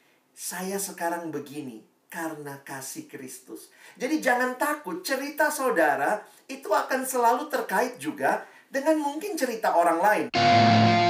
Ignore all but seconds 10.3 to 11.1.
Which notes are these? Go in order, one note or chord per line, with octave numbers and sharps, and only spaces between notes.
B3 F4
A2
F3
F3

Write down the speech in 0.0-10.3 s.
saya sekarang begini karena kasih Kristus. Jadi jangan takut, cerita saudara itu akan selalu terkait juga dengan mungkin cerita orang lain